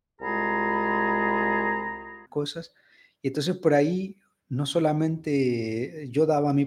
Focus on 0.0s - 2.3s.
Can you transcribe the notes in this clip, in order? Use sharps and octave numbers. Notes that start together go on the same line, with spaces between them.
C2 G#3 F4 G#4 A#5 B5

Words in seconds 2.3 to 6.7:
cosas y entonces por ahí no solamente yo daba mi